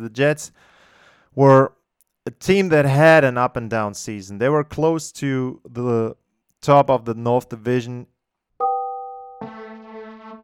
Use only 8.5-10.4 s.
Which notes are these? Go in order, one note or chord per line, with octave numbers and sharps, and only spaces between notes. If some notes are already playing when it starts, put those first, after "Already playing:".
B4 G5 D#6
A3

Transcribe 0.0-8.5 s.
The Jets were a team that had an up and down season. They were close to the top of the North Division